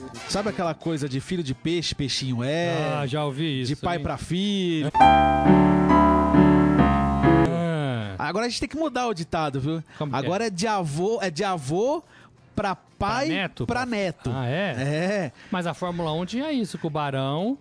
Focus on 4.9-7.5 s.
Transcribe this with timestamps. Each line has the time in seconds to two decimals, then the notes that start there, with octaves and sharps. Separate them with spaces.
4.94 A5
5.00 D2 G5
5.45 D3 F#3
5.89 D2 B5
6.34 D3 F#3
6.78 C#2
7.23 C#3 E3